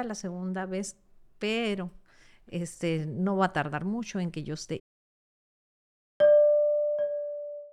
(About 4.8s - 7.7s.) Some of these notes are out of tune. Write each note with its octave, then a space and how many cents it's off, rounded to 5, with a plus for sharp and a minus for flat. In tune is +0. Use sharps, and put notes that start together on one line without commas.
D5 +15
D5 -5